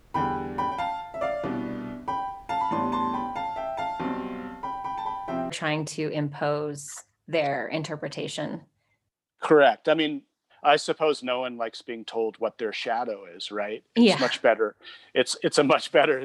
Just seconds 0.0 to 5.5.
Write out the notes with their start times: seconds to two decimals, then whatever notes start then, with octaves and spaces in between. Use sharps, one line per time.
0.14 E2 D3 G3 G5 B5
0.58 G5 B5
0.72 G5
0.78 F5 A5
1.14 E5
1.21 D5 F5
1.43 C2 B2 B3 D4
2.08 G5 B5
2.49 F5 A5
2.61 B5
2.71 A1 A2 G3 B3 D4 A5 C6
2.92 A5 C6
3.13 G5 B5
3.36 F5 A5
3.56 E5 G5
3.77 F5 A5
4.00 B1 B2 G3 C4
4.63 G5 B5
4.84 G5 B5
4.98 A5
5.05 G5 B5
5.28 C3 F3 C4 E5 G5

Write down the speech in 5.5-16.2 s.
trying to impose their interpretation. Correct. I mean, I suppose no one likes being told what their shadow is, right? It's yeah. much better. It's it's a much better